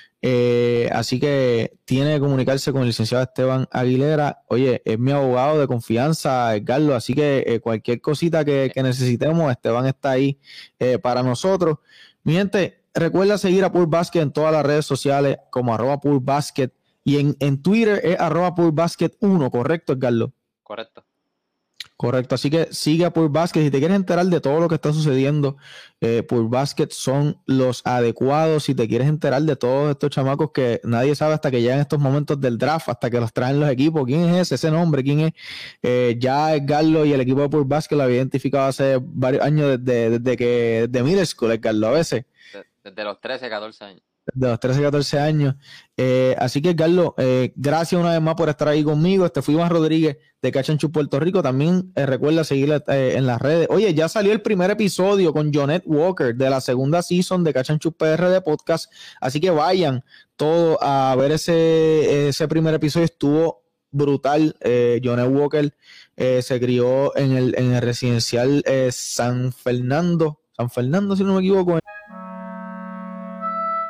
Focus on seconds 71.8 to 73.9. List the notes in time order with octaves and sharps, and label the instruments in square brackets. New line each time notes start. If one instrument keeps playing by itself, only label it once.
[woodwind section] D#5 G#5
F#3 A3
[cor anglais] E5